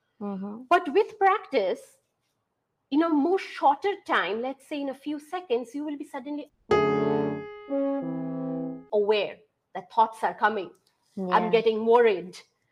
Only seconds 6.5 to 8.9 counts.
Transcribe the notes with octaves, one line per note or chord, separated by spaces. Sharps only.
F#2 D3 A3 G#4
C#4
E3 C4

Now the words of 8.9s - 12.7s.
aware that thoughts are coming. I'm getting worried.